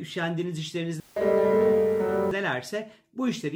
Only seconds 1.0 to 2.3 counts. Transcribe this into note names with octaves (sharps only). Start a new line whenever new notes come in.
G#3
G3 A3
G3
G#3
A3
G#3 A#3
F#3
G3